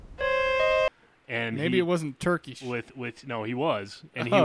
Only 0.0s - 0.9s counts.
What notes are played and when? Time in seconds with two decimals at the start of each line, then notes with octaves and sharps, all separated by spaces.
0.21 C5 C#5
0.60 D#5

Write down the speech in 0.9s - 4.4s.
and Maybe he- it wasn't Turkish. with with no, he was, and he Oh.